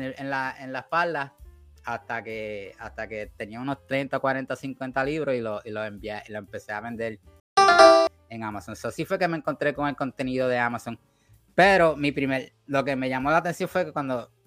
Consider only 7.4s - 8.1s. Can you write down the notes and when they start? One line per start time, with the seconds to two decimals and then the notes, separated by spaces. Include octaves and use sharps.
7.57 G4
7.68 F4
7.79 E4 G4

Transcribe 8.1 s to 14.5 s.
en Amazon. So, así fue que me encontré con el contenido de Amazon. Pero mi primer, lo que me llamó la atención fue que cuando